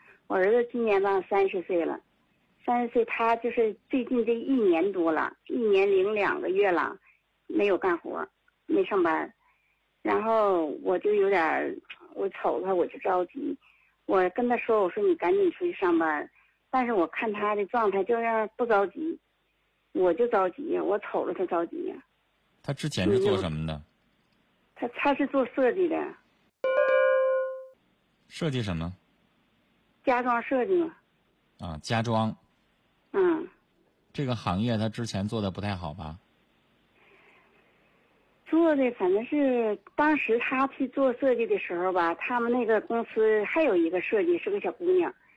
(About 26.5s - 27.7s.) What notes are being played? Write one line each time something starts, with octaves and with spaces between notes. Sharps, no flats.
C5
D5
C5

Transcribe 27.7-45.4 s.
设计什么？家装设计嘛。啊，家装嗯，这个行业，他之前做的不太好吧？做的反正是当时他去做设计的时候吧，他们那个公司还有一个设计是个小姑娘，